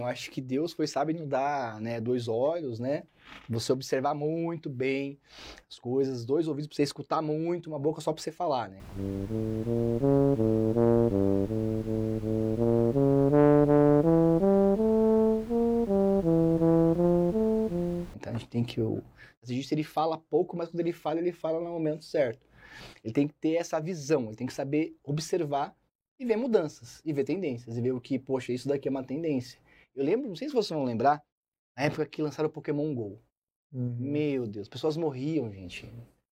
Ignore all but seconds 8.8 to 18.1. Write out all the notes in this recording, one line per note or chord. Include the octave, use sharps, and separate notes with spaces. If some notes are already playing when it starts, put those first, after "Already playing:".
G2
A2
A#2
C#3
A2
A#2
G2
A2
A2
A2
A#2
C#3
D3
D3
E3
G3
A3
A#3
G3
E3
E3
F3
A3
F3